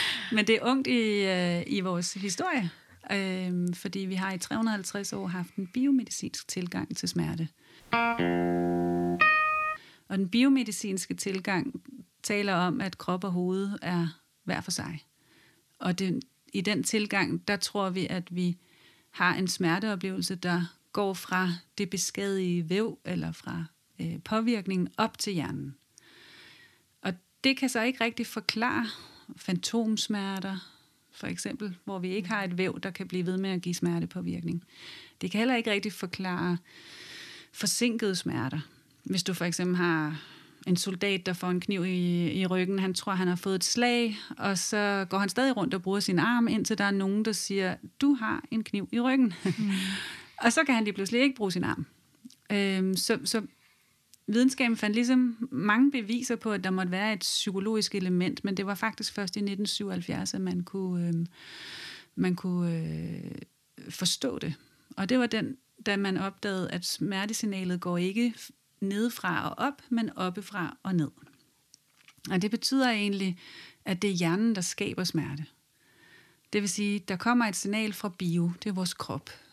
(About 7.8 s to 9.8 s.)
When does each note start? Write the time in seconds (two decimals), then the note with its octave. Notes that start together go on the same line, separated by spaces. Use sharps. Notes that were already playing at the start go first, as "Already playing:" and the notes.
7.93 A#3
8.19 F2
9.21 D#5